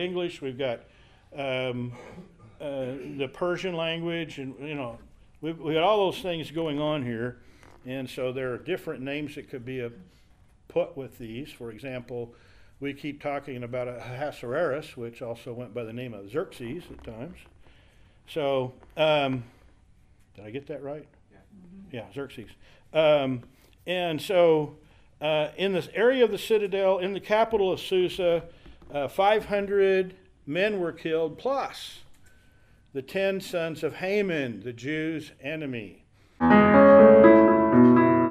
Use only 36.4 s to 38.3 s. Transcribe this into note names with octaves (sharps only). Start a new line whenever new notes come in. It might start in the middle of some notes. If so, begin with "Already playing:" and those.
Already playing: E2
G#3
C#4
A3
E4
E4
B2
E4